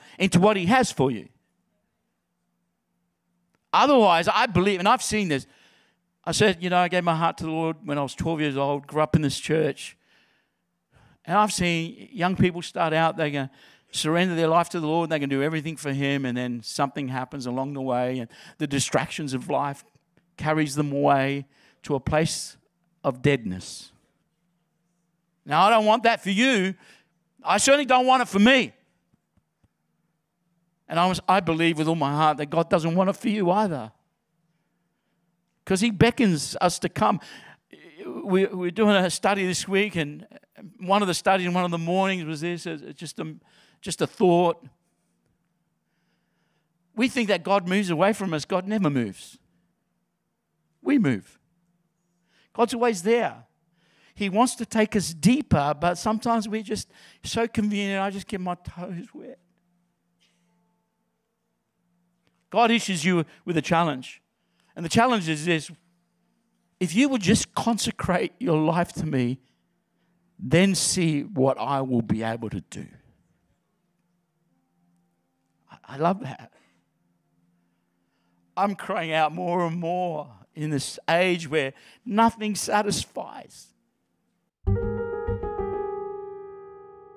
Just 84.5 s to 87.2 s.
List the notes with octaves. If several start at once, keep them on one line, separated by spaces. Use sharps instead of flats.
G2 G4
A#4
G#2 G#4
A#4
G#4
G2 A#4
F2 G#4
G2 G4
G#4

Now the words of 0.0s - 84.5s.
into what He has for you. Otherwise, I believe, and I've seen this, I said, you know, I gave my heart to the Lord when I was 12 years old, grew up in this church. And I've seen young people start out, going to surrender their life to the Lord, they can do everything for Him, and then something happens along the way, and the distractions of life carries them away to a place of deadness. Now, I don't want that for you. I certainly don't want it for me. And I, was, I believe with all my heart that God doesn't want it for you either because He beckons us to come. We, we're doing a study this week, and one of the studies in one of the mornings was this just a, just a thought. We think that God moves away from us, God never moves. We move. God's always there. He wants to take us deeper, but sometimes we're just so convenient. I just get my toes wet. God issues you with a challenge. And the challenge is this if you would just consecrate your life to me, then see what I will be able to do. I love that. I'm crying out more and more in this age where nothing satisfies.